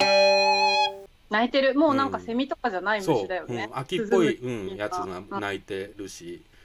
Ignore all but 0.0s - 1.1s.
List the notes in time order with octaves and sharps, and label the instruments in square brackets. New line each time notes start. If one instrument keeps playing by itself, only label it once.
[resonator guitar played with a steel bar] G3 [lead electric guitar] G#5